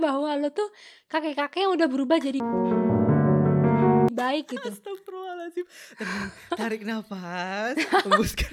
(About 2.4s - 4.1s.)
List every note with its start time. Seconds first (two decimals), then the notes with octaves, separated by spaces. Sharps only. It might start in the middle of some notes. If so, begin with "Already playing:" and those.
Already playing: A#3
2.53 F#3
2.71 A3
2.89 G2
3.09 D3
3.26 F#3
3.45 A3
3.64 A#3
3.82 F#4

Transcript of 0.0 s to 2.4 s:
bahwa lo tuh kakek-kakek yang udah berubah jadi